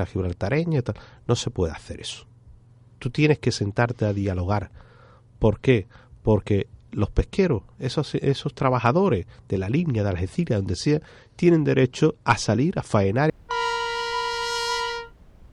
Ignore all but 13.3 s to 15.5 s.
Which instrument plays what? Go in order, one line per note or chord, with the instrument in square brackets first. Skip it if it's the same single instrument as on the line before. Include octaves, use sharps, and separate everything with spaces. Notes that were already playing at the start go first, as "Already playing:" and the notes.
[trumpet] A#4 [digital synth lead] B5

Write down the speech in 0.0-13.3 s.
gibraltareña y tal. No se puede hacer eso. Tú tienes que sentarte a dialogar. ¿Por qué? Porque los pesqueros, esos, esos trabajadores de la línea de Algeciras, donde sea, tienen derecho a salir, a faenar